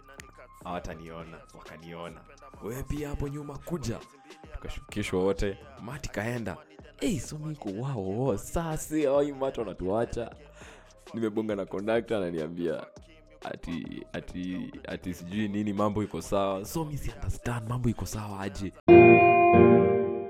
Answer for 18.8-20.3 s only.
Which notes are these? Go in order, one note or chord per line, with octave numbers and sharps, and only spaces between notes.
A#2 G3 A#3 F4
A#2 G3 A#3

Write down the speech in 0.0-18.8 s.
hawataniona wakaniona. Wewe pia hapo nyuma kuja. Tukashukishwa wote. Mati kaenda. Hey, so miko wao sasi awai mati wanatuacha. Nimebonga na kondakta ananiambia ati ati ati sijui nini mambo iko sawa. So mi si understand mambo iko sawa aje?